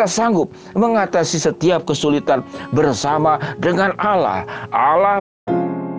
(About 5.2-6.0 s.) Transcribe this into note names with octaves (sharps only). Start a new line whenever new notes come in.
C3 F3 G#3 C#4 F4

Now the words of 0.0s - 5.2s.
sanggup mengatasi setiap kesulitan bersama dengan Allah. Allah